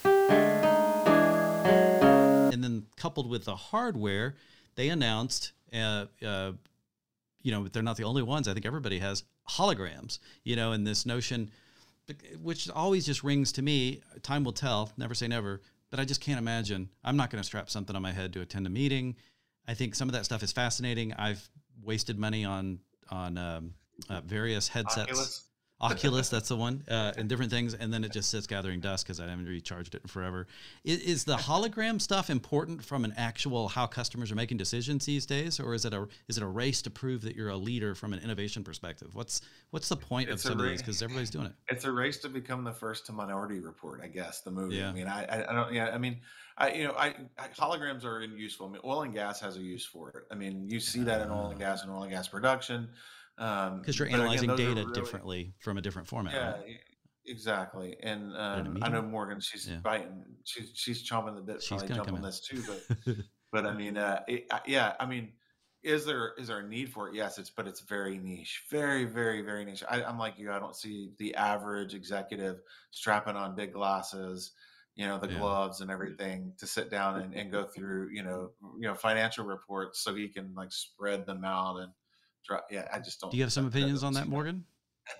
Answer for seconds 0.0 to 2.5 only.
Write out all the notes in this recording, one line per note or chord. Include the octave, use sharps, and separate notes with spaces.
G4
D3 G#3 A3
D#4
E3 G#3 D4 G#4
F#3 G#3
C#3 G#3 A#4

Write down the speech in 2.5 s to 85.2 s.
And then coupled with the hardware, they announced, uh, uh you know, they're not the only ones. I think everybody has holograms, you know, and this notion, which always just rings to me. Time will tell. Never say never. But I just can't imagine. I'm not going to strap something on my head to attend a meeting I think some of that stuff is fascinating. I've wasted money on on um, uh, various headsets. Oculus. Oculus, that's the one, uh, and different things, and then it just sits gathering dust because I haven't recharged it in forever. Is, is, the hologram stuff important from an actual how customers are making decisions these days, or is it a is it a race to prove that you're a leader from an innovation perspective? What's what's the point it's of some of these? Because everybody's doing it. It's a race to become the first to Minority Report, I guess. The movie. Yeah. I mean, I, I, I don't. Yeah. I mean, I you know, I, I, holograms are useful. I mean, oil and gas has a use for it. I mean, you see that in oil and gas and oil and gas production. Um, because you're analyzing again, data really, differently from a different format. Yeah, right? exactly. And um, I know Morgan. She's yeah. biting. She's she's chomping the bit. She's probably on this too. But but I mean, uh, it, yeah. I mean, is there is there a need for it? Yes, it's but it's very niche, very very very niche. I, I'm like you. I don't see the average executive strapping on big glasses you know the yeah. gloves and everything to sit down and, and go through you know you know financial reports so he can like spread them out and yeah, I just don't. Do you have some opinions on that, Morgan?